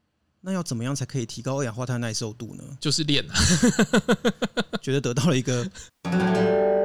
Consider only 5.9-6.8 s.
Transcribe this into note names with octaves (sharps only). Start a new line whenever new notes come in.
F2
F#3
A2
A3
G3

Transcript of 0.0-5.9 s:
那要怎么样才可以提高二氧化碳耐受度呢？就是练啊，觉得得到了一个